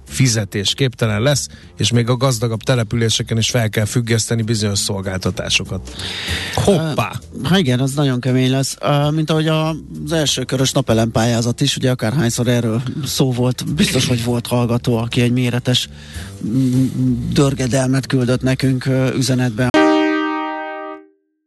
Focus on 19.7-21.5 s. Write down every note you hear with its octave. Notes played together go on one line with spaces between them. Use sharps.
D#4 G4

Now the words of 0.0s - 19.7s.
fizetésképtelen lesz, és még a gazdagabb településeken is fel kell függeszteni bizonyos szolgáltatásokat. Hoppá! Ha igen, az nagyon kemény lesz. Uh, mint ahogy az első körös napelem pályázat is, ugye akárhányszor erről szó volt, biztos, hogy volt hallgató, aki egy méretes mm, dörgedelmet küldött nekünk uh, üzenetben,